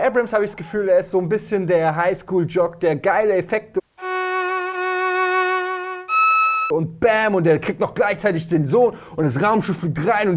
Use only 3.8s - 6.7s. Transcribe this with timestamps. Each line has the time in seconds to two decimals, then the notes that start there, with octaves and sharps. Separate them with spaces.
4.01 F#4
4.75 F#4
6.10 E6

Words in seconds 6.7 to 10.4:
und Bam und der kriegt noch gleichzeitig den Sohn und das Raumschiff fliegt rein und